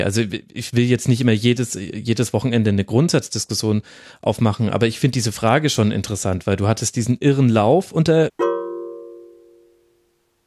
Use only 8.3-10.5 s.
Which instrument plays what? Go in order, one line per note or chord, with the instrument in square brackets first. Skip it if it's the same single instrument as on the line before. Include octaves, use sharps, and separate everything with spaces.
[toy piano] F4 G4 A#4 C#5 C6 D6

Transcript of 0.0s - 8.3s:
Also ich will jetzt nicht immer jedes, jedes Wochenende eine Grundsatzdiskussion aufmachen, aber ich finde diese Frage schon interessant, weil du hattest diesen irren Lauf unter